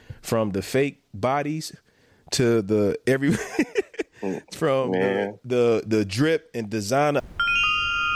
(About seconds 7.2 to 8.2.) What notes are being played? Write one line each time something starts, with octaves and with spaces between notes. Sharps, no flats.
F6
D#7
F7
D#6